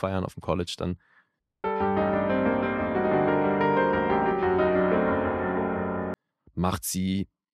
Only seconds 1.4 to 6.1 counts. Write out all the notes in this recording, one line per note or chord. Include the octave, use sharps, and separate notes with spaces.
G3 A4
G2 G4
A1 D#4
A1 D4
G3 C4
G2 A#3
G3 C4
A1 D#4
G3 F#4
D#4
D3 F#4
D3 A#4
G3
D3 A#4
D3 C5
A1 A#4
A1 G4
F#3 G4
F#2 F#4
F#1 D#4
F#3 D4
A3 C4
F#1
F#1
F#2
A3
F#2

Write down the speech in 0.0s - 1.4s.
feiern auf dem College, dann